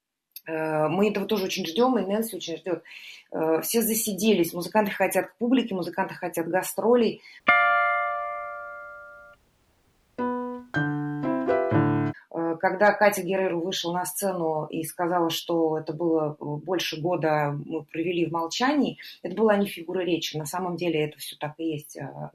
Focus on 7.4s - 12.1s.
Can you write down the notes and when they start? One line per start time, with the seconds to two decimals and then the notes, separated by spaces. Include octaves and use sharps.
7.48 D5 F5
10.18 B3
10.74 D3 G6
11.23 C4 E4
11.46 F4 G4 B4 E5
11.71 A2 D3